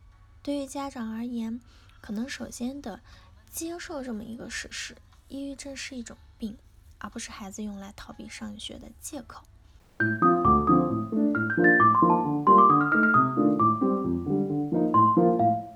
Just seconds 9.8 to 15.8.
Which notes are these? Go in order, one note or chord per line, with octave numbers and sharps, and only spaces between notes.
A2 G6
F3 C4 F4 D#6
D2 D6
D3 F3 C4 D#6
A2
A3 D4
A2 F6
G6
F3 A#3 D4 F4
A6
A2 D6
C6
F3 A#3 D#4
A5
D3
G3 A#3 F4 C6
D6
D3 D#6
F6
A3 D#4 F6
F6
C3 D#6
D#3 A3 D4 F4
A2 D6
G3 C4
F2
D3 G3
D3
F3 A#3 D#4
A2 C6
F3 A#3 F4
A2 F5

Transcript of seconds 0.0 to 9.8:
对于家长而言，可能首先得接受这么一个事实：抑郁症是一种病，而不是孩子用来逃避上学的借口。